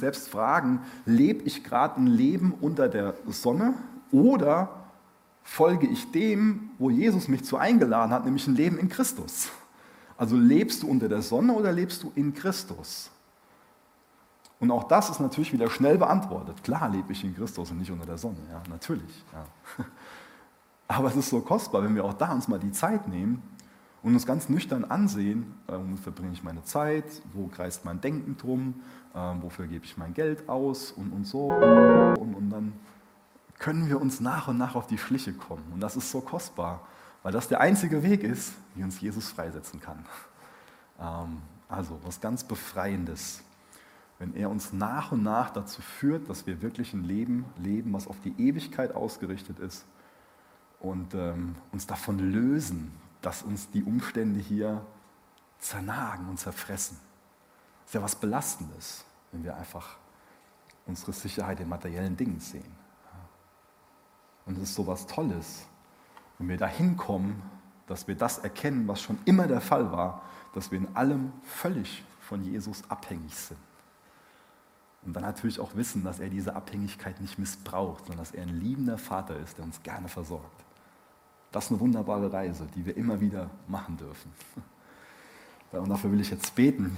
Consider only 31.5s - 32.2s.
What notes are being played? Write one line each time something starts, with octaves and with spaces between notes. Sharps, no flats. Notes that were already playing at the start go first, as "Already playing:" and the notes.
Already playing: F3 G#4 B4
A#2 C#5
B4
A#4
F3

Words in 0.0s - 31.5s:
selbst fragen, lebe ich gerade ein Leben unter der Sonne oder folge ich dem, wo Jesus mich zu eingeladen hat, nämlich ein Leben in Christus? Also lebst du unter der Sonne oder lebst du in Christus? Und auch das ist natürlich wieder schnell beantwortet. Klar lebe ich in Christus und nicht unter der Sonne, ja, natürlich. Ja. Aber es ist so kostbar, wenn wir auch da uns mal die Zeit nehmen und uns ganz nüchtern ansehen, äh, wo verbringe ich meine Zeit, wo kreist mein Denken drum, äh, wofür gebe ich mein Geld aus und, und so.